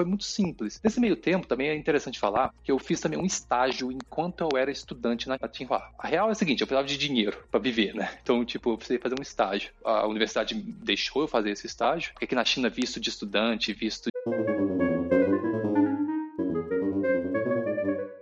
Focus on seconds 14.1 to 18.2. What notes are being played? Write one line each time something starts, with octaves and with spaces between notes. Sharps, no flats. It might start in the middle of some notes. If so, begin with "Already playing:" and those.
B4
A#2
C5
A2
G#2 C#5
G2
F#2
F2 C#5
E2
F2
F#2 C5
B4
G2
F4
A#2 E4
A2
G#2
D4
C#4
D4
D#4
F#2 E4
E2
G#4
F#2 A#4
G2
G2
F#2 C5
F2
F#2
A2 C#5
B2
C#5
A#2
G#2 D5
D5
G2
C#5
B4